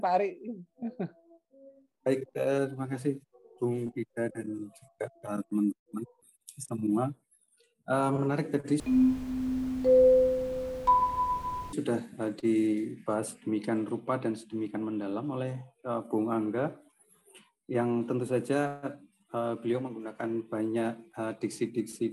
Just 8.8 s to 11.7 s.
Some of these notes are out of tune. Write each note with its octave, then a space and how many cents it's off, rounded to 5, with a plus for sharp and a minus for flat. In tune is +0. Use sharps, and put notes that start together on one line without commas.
C4 -30
C5 -35
B5 +20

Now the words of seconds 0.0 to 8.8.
Pak Ari. Baik, uh, terima kasih Bung Ida dan juga teman-teman semua. Uh, menarik tadi